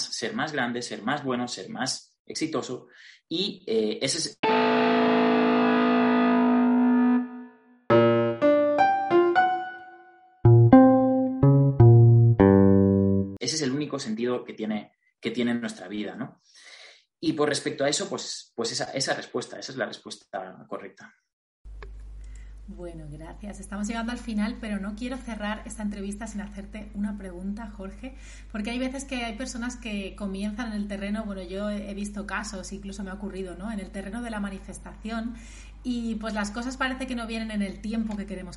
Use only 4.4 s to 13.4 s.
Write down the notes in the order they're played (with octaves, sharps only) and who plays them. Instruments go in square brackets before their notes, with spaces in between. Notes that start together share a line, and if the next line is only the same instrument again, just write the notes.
[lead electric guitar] B3 A4
[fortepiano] A#2
D4
G5
F4
F#5
[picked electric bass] A#2
C4
C#3
A#2
G2